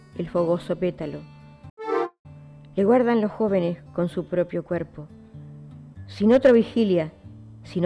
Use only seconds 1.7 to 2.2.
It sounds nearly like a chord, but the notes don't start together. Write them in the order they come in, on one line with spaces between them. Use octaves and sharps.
A4 D#3 G4 F4